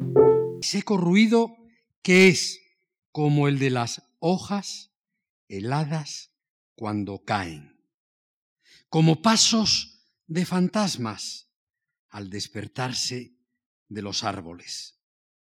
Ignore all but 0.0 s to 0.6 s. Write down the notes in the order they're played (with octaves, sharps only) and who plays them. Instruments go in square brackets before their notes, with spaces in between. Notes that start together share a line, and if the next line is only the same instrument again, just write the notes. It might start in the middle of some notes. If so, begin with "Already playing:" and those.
Already playing: [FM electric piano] C3 F3
[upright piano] A4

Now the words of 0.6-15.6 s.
seco ruido que es como el de las hojas heladas cuando caen, como pasos de fantasmas al despertarse de los árboles.